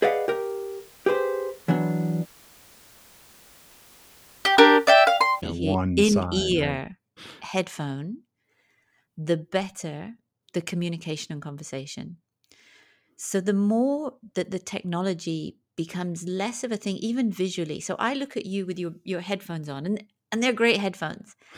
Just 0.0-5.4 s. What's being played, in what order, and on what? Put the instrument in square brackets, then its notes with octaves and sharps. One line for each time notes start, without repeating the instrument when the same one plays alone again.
[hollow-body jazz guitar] G#4 B4 D5 D#5 F5 F#5
G4 A#4
G4 G#4 B4 C5
E3 F#3 B3 D4
[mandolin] G4
D4 G4 A#4
D5 E5 G5
F5
C6